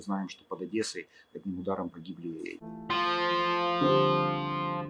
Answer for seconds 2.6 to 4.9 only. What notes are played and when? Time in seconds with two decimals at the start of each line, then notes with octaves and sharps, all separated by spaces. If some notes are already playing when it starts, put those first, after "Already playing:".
Already playing: E3 A3 F4
2.90 F3
3.81 D3 G3 C4